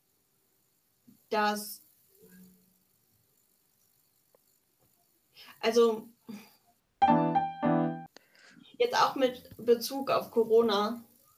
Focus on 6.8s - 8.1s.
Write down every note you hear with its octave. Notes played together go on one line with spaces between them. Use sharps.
G5
E3 B3 D4 A5
G5
E3 B3 D4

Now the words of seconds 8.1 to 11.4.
jetzt auch mit Bezug auf Corona